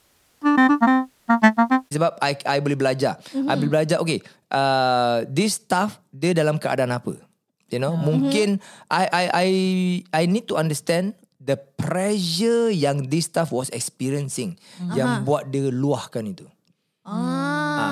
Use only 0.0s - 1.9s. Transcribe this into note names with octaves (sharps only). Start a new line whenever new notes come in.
D4
C4
D4
A#3
C4
A#3
A3
A#3
C4